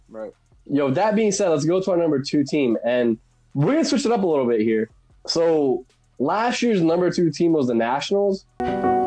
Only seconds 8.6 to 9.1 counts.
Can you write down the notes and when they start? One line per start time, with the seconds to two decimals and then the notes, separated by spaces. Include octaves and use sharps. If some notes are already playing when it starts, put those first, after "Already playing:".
Already playing: B3 F#4
8.68 G3
8.84 B3 F#4